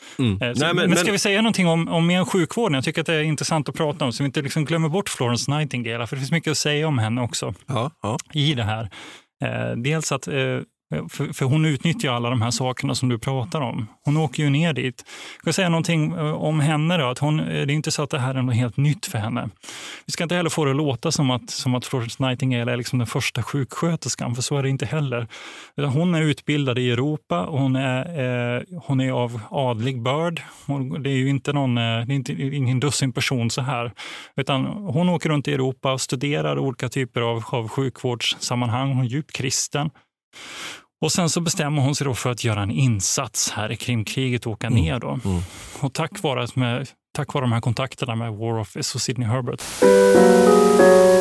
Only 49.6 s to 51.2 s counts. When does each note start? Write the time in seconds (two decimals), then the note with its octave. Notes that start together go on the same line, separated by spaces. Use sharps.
49.82 G3 B4
50.15 F#3 A#3
50.47 G#4
50.79 F#3 C#5